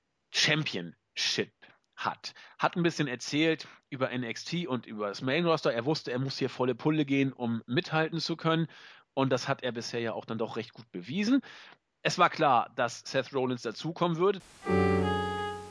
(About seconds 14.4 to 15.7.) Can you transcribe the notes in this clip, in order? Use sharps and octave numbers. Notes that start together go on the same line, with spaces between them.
F#2 D3 F#3 G4
G#4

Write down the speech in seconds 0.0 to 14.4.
Championship hat. Hat ein bisschen erzählt über NXT und über das Main Roster. Er wusste, er muss hier volle Pulle gehen, um mithalten zu können. Und das hat er bisher ja auch dann doch recht gut bewiesen. Es war klar, dass Seth Rollins dazukommen würde.